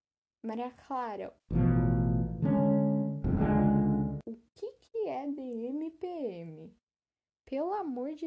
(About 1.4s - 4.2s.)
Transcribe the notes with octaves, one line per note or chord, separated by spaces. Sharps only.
A1 B2 F3
D3 G#3 C#4
G1 C2 F2
C#2 D3 G#3